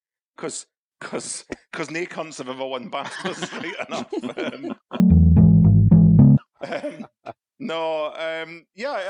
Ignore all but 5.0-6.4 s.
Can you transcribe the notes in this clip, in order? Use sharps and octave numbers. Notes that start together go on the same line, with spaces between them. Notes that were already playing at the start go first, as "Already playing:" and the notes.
Already playing: F#3 A3
E2
G#1 E3 G#3
G#1
G#1 E3 G#3
C#3 G#3 B3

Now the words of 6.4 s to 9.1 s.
Um, um, no, um, yeah.